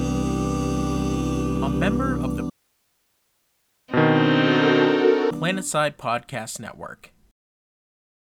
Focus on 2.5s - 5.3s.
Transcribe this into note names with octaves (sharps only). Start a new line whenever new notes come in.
B2 D#3 C4 D4 D#4
F#4 A4 A#4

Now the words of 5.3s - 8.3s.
Planetside Podcast Network.